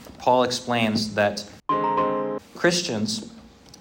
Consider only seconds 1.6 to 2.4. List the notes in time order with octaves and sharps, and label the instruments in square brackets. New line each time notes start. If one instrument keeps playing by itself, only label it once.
[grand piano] D3 G#3 C4 [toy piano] C6
[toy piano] A#5
[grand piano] D3 G#3 C4 [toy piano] C6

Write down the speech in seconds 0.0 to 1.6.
Paul explains that